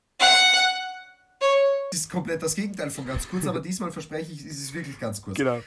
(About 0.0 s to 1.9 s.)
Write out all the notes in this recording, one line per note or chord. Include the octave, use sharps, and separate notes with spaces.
F#5
C#5